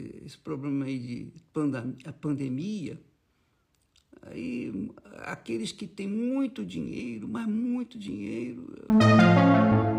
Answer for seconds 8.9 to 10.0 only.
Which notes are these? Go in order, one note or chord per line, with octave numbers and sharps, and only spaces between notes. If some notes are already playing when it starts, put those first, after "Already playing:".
Already playing: A3
A2 D#5
F3 F5
C#4
A3
A2